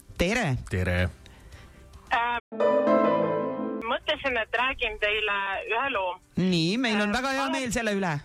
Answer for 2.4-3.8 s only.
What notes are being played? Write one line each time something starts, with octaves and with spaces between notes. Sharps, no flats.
A3
B4 D5
C4
A2 C5 E5
E3 B4 D5
A3 A4 C5
C4
A2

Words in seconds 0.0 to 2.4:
tere. tere äh,.